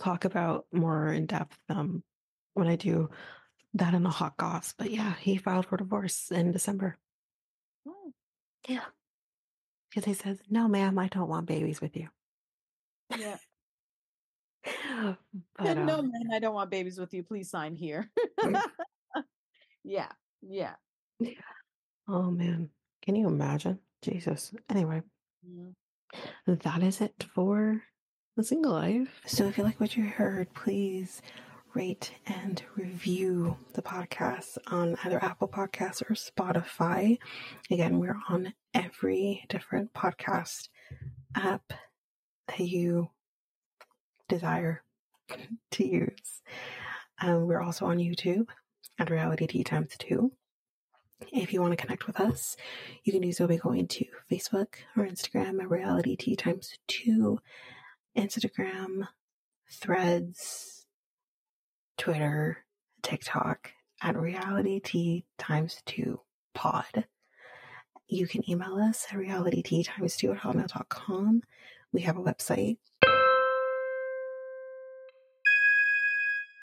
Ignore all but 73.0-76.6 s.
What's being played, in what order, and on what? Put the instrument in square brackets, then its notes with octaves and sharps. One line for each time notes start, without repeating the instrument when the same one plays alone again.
[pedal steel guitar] C5 E6
[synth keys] G#6 D#7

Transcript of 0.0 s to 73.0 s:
talk about more in depth um, when I do that in the hot goss. But yeah, he filed for divorce in December. Oh. Yeah. Because he says, No, ma'am, I don't want babies with you. Yeah. but, no, um, man, I don't want babies with you. Please sign here. yeah. Yeah. Oh, man. Can you imagine? Jesus. Anyway. Yeah that is it for the single life. So if you like what you heard, please rate and review the podcast on either Apple Podcasts or Spotify. Again, we're on every different podcast app that you desire to use. Um, we're also on YouTube at Realitea Times 2. If you want to connect with us, you can do so by going to Facebook or Instagram at Realitea Times 2, Instagram, Threads, Twitter, TikTok at Realitea Times 2 Pod. You can email us at realitea times 2 at hotmail.com. We have a website